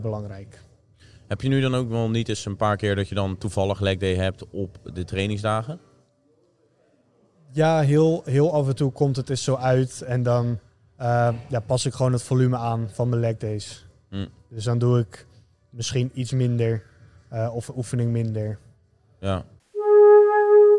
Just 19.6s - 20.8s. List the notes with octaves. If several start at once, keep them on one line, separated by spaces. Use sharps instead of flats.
G#4